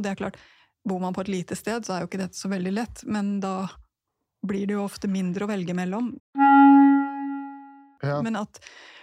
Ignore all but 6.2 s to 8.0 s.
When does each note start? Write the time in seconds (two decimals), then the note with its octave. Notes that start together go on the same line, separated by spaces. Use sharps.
6.38 C#4